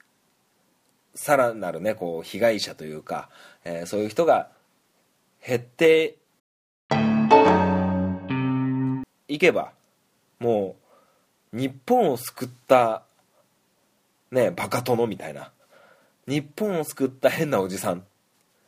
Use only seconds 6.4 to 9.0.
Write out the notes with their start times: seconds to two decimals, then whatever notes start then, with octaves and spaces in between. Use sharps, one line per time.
6.91 D2 A2 E5 G5
7.31 C#4 D#4 F#4 A4 D#5 A5
7.45 F#2 F#3 D#4 G#4 C#5 D5 G5
8.30 C3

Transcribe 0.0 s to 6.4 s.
さらなるねこう被害者というか、えー、そういう人が減って